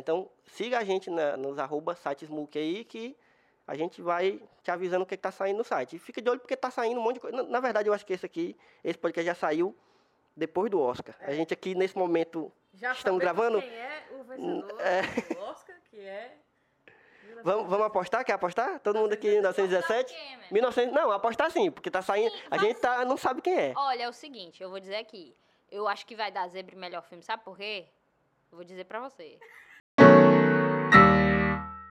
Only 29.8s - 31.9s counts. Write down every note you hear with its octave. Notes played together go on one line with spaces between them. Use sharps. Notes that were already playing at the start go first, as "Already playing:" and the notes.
D#3 F#3 A3 B3 C#4
D#2 G3 E6 A#6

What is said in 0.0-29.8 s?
Então, siga a gente na- nos arroba sites MOOC aí, que a gente vai te avisando o que está saindo no site. E fica de olho porque está saindo um monte de coisa. Na, na verdade, eu acho que esse aqui, esse podcast já saiu depois do Oscar. A gente aqui, nesse momento, Já estamos gravando. quem é o vencedor É. do Oscar, que é... Vamos, vamos apostar? Quer apostar? Todo mundo aqui em 1917? Apostar o quê, man? 1900, não, apostar sim, porque tá saindo. Sim, A gente tá, não sabe quem é. Olha, é o seguinte, eu vou dizer aqui. Eu acho que vai dar zebra e melhor filme, sabe por quê? vou dizer pra você.